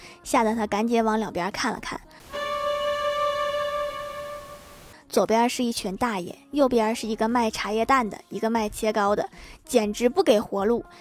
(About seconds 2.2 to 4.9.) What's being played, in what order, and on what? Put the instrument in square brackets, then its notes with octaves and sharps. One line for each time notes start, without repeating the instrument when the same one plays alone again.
[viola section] C#5 D5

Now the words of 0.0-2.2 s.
吓得他赶紧往两边看了看。